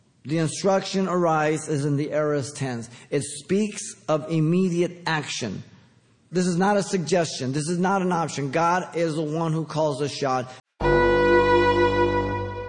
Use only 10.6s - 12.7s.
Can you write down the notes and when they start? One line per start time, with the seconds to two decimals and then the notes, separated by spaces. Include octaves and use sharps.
10.81 G1 F4 B4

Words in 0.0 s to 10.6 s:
The instruction arise is in the aorist tense. It speaks of immediate action. This is not a suggestion. This is not an option. God is the one who calls the shot.